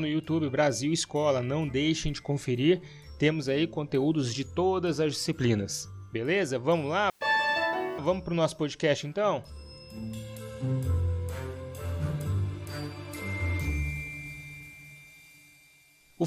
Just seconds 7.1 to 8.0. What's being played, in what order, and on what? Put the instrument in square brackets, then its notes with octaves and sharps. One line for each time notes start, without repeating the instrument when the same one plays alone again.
[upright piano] C#5 [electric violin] A5
[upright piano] D5
E4 E5
F#4 F#5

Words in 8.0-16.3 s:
Vamos para o nosso podcast então? O